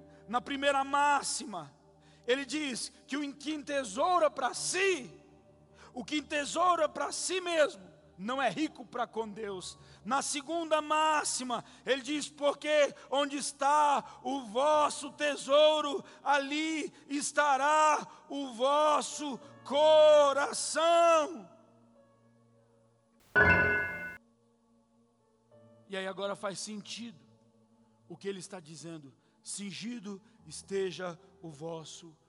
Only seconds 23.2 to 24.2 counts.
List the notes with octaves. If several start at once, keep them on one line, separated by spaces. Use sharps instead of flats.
F#6 G#6 C7 E7